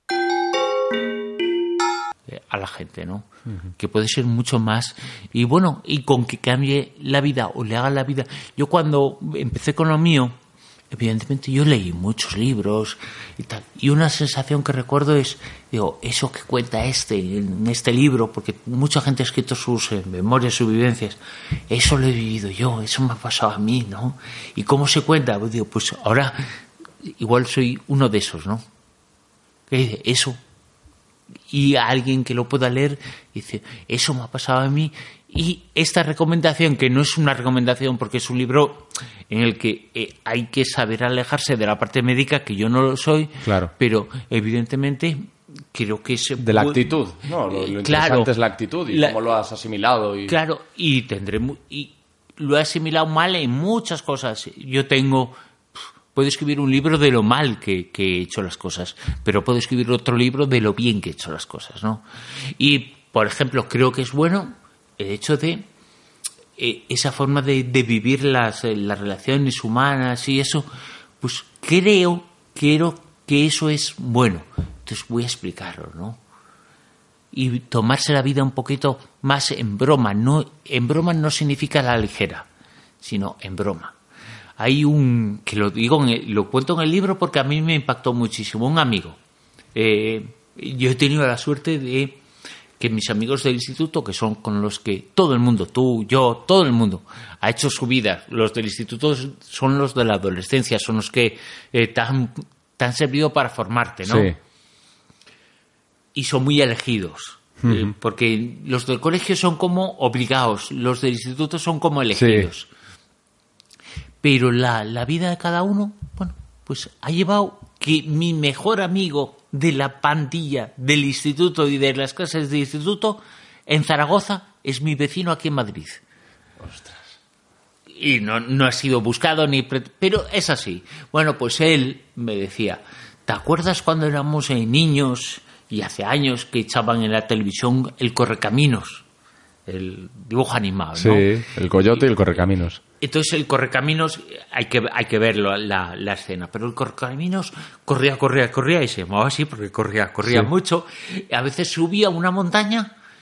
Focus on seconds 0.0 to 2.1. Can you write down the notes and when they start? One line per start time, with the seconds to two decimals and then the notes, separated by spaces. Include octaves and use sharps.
0.09 F4 G5 G6
0.30 G#5
0.53 G#4 C5 C#6
0.91 A#3 G#4
1.39 F4
1.80 G#5 A#5 E6 F6 A6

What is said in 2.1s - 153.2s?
eh, a la gente, ¿no? Que puede ser mucho más. Y bueno, y con que cambie la vida o le haga la vida. Yo cuando empecé con lo mío, evidentemente yo leí muchos libros y tal. Y una sensación que recuerdo es, digo, eso que cuenta este en este libro, porque mucha gente ha escrito sus eh, memorias, sus vivencias, eso lo he vivido yo, eso me ha pasado a mí, ¿no? ¿Y cómo se cuenta? Pues digo, pues ahora igual soy uno de esos, ¿no? Que dice, eso. Y alguien que lo pueda leer dice, eso me ha pasado a mí. Y esta recomendación, que no es una recomendación porque es un libro en el que eh, hay que saber alejarse de la parte médica, que yo no lo soy, Claro. pero evidentemente creo que se De la actitud. No, lo, lo Eh, interesante claro. es la actitud y La- cómo lo has asimilado. Y... Claro, y tendré mu- y lo he asimilado mal en muchas cosas. Yo tengo puedo escribir un libro de lo mal que, que he hecho las cosas, pero puedo escribir otro libro de lo bien que he hecho las cosas, ¿no? Y por ejemplo, creo que es bueno el hecho de eh, esa forma de, vivir las, eh, las relaciones humanas y eso, pues creo, quiero que eso es bueno. Entonces voy a explicarlo, ¿no? y tomarse la vida un poquito más en broma. No, en broma no significa la ligera, sino en broma. Hay un, que lo digo, en lo cuento en el libro porque a mí me impactó muchísimo, un amigo. Eh, yo he tenido la suerte de que mis amigos del instituto, que son con los que todo el mundo, tú, yo, todo el mundo, ha hecho su vida. Los del instituto son los de la adolescencia, son los que eh, te, han, te han servido para formarte, ¿no? Sí. y son muy elegidos. eh, porque los del colegio son como obligados, los del instituto son como elegidos. Pero la, la vida de cada uno, bueno, pues ha llevado que mi mejor amigo de la pandilla del instituto y de las clases de instituto en Zaragoza es mi vecino aquí en Madrid. Y no, no ha sido buscado ni... Pero es así. Bueno, pues él me decía, ¿te acuerdas cuando éramos eh, niños y hace años que echaban en la televisión el Correcaminos? El dibujo animado, ¿no? Sí, el coyote y el correcaminos. Entonces el correcaminos, hay que, hay que verlo, la, la escena, pero el correcaminos corría, corría, corría y se llamaba así porque corría, corría Sí. mucho. A veces subía una montaña